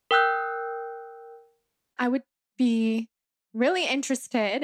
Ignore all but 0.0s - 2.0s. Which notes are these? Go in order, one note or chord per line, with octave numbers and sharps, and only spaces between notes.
A#4 G5 E6 F#6 G6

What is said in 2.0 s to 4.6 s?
I would be really interested